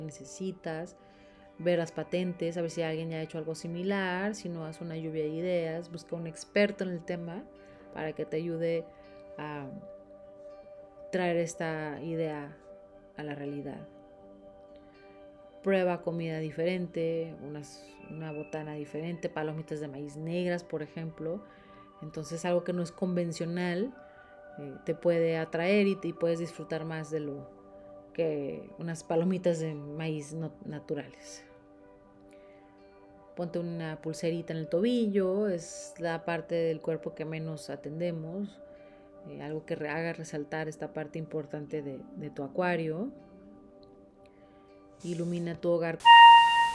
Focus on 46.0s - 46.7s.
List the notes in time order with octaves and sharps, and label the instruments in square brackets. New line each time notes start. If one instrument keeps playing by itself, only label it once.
[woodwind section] A#5